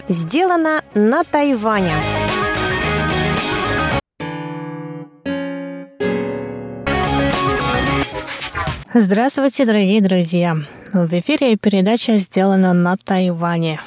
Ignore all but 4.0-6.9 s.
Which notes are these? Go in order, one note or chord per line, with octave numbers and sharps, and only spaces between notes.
D3 E3
F3 C#4
D2 A#2 F#3 B3 C#4 G#4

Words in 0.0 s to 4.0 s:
Сделано на Тайване.